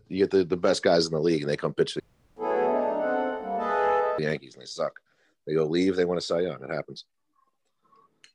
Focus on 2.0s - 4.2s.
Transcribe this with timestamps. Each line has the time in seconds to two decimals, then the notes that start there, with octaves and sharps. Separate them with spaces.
2.39 F#3 A3 B3 E4 G#4 A4
2.71 D4 D#4
2.99 C4 A4 F#5
3.40 G3 A#3
3.58 G#4 A4 B4 D#5 E5 A5